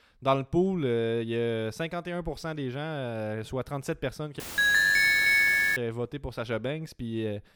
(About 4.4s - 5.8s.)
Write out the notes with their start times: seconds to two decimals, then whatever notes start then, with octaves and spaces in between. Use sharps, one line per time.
4.58 G#6
4.75 A6
4.95 C#7
5.26 C#7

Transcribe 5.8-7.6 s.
avaient voté pour Sasha Banks, puis euh,